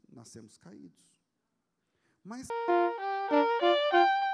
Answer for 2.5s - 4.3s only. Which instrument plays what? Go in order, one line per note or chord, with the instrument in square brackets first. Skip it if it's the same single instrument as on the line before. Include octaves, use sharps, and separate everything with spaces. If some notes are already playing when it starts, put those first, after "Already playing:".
Already playing: [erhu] A#4
[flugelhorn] F4
[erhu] G4
[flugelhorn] D4 [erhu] A#4
[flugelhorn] F4 [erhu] D5
[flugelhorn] F4 [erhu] G5